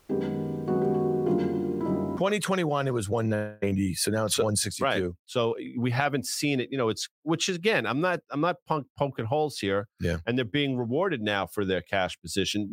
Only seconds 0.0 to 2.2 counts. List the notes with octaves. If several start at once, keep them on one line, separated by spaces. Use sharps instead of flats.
F#2 D#3 G#3 B3 G4
F#2 D#3 G#3 B3 F#4
G4
F#4
F#2 D3 G3 A#3 F4
E4
F#2 D3 G3 A#3 D#4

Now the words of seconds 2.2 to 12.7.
2021 it was 190, so now it's 162. Right. So we haven't seen it, you know, it's which is again, I'm not I'm not punk, poking holes here. Yeah. And they're being rewarded now for their cash position.